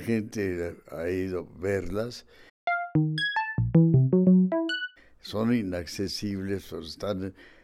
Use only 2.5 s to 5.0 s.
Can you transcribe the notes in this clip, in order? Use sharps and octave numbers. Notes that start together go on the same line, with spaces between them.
F5
D#3
G#6
A5
A#1
E3
C3
F#3
F#3
E4
F#6